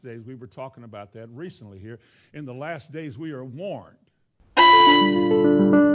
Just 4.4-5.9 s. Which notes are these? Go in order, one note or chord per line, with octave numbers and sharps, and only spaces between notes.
F4 B5
A4
D4
G3
F4
A4
D4
G3
D4